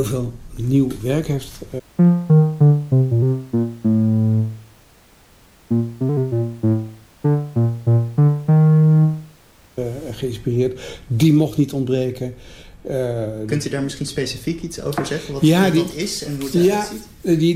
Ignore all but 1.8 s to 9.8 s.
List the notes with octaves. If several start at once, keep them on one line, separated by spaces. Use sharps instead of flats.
F3
D#3
D3
C3
A#2
C3
A#2
A2
A#2
C3
D3
C3
A#2
A2
D3
A#2
A#2
D3
D#3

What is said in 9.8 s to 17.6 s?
geïnspireerd. Die mocht niet ontbreken. Kunt u daar misschien specifiek iets over zeggen? Wat ja, die, dat is en hoe het ja, ziet? Die,